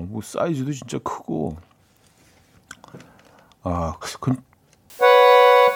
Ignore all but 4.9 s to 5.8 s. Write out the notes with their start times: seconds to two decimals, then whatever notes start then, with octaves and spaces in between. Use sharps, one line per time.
5.01 B4 C#5 F#5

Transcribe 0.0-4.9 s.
뭐 사이즈도 진짜 크고. 아, 그건